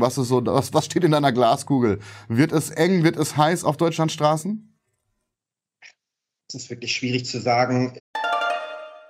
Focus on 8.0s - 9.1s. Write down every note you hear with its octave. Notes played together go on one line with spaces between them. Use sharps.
A5
F5
D5
F5
D#5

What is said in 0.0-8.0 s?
Was ist so, was, was steht in deiner Glaskugel? Wird es eng, wird es heiß auf Deutschlands Das ist wirklich schwierig zu sagen.